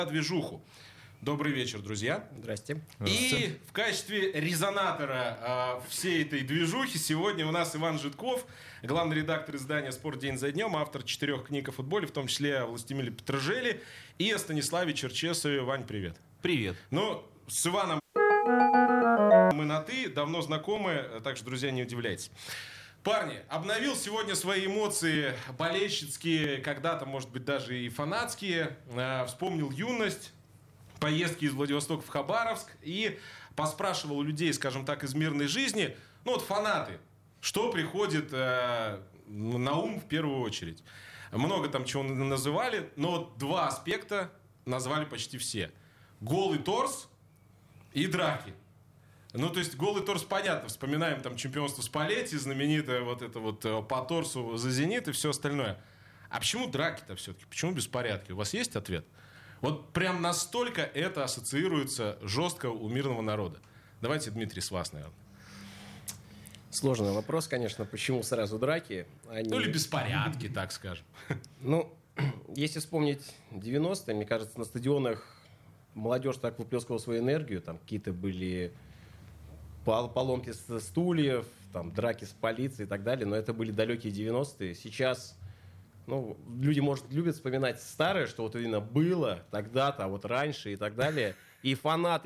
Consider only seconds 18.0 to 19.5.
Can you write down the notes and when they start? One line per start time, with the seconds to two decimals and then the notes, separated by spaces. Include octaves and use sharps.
18.16 G#4 A#4
18.30 G#5
18.45 B3 A#4
18.60 G#5
18.73 B3 G#5
18.88 B3 A#4
19.02 A#3 A#4
19.17 G#3 C#5
19.31 F#3 E5